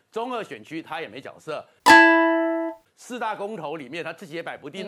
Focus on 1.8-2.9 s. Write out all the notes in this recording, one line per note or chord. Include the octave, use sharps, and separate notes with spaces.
E4 A5 B5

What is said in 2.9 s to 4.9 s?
四大公投里面，他自己也摆不定。